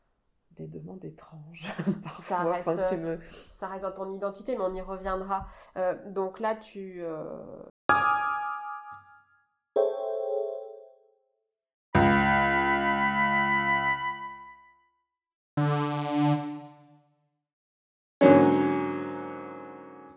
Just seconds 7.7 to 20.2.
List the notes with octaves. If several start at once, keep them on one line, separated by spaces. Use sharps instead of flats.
G#5 D6 D#6 F6 G#6
G#4 A4 C5 C#5 E5 G5
C#2 B5
D3
G#2 D3 F#3 A#3 C#4